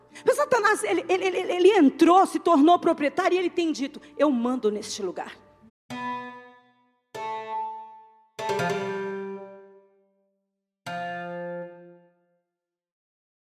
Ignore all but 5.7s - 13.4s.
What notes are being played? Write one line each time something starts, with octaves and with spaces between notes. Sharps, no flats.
B3
A3
A3
G3
F3
G3
F3